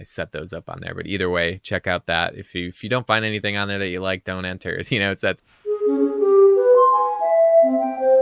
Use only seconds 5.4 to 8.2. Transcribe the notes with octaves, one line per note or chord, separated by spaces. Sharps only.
G#4
C#4
G#4
G4
B4
C6
G#5
E5
C4
G5
C5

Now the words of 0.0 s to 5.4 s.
set those up on there. But either way, check out that. If you if you don't find anything on there that you like, don't enter. You know, it's that